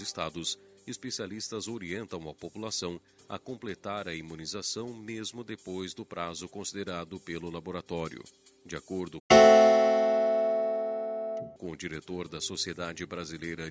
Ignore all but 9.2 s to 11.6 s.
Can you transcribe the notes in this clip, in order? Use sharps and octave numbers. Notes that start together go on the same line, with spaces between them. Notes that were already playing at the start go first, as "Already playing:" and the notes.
A3 C4 F#4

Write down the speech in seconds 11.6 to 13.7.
com o diretor da Sociedade Brasileira